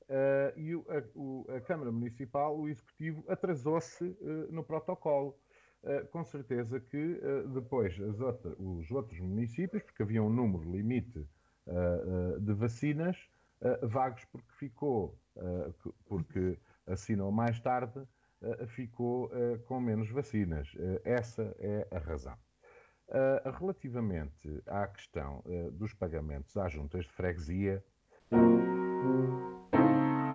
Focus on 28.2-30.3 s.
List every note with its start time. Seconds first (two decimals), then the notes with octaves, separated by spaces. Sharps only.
28.32 A#2 F#3 C4 F#4 A#4 D#5
29.02 C3
29.73 A2 C#3 A3 C4 D#4 A4